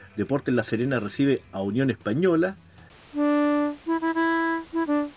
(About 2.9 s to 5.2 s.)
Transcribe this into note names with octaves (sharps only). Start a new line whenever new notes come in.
D4
E4
E4
E4
E4
D4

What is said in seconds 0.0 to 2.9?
Deportes La Serena recibe a Unión Española.